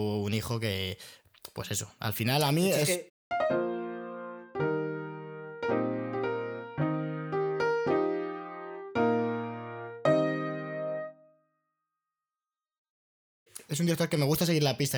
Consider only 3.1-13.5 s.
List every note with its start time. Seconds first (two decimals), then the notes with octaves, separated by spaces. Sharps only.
3.31 F5
3.40 D#5
3.50 F3 A#3 F4 C5
4.55 G4
4.59 D#3 G3 D#4 A#4
5.63 A#4
5.68 A#2 G3 C4 D#4 G4
6.13 G4
6.23 A#4
6.78 D#3 C4 D#4
7.32 G4
7.60 A#4
7.86 F3 D#4 G4
8.95 A#2 A#3 D#4 A#4
10.05 D#3 G3 C4 D#4 D#5